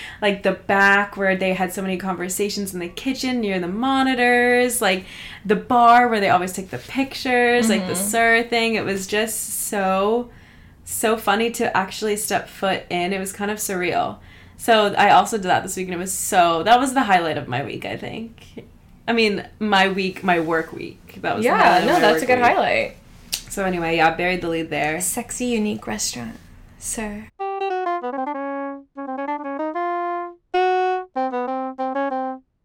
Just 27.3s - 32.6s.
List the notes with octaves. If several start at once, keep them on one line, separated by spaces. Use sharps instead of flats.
G4
G4
F#4
F4
B3
C#4
C4
D4
C#4
C#4
C4
C#4
D4
D4
C#4
D#4
F4
F#4
C4
B3
C4
C4
C#4
C4